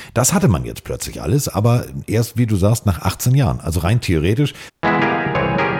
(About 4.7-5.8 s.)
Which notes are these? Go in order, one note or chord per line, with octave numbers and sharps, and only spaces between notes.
E3 G#3 B3 E4
G4 G#4 A#4 F5 G#5
C2 E3 C4 G#4 C#5
C#4 G4 G#4 A#4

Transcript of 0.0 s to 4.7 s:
Das hatte man jetzt plötzlich alles, aber erst, wie du sagst, nach 18 Jahren. Also rein theoretisch,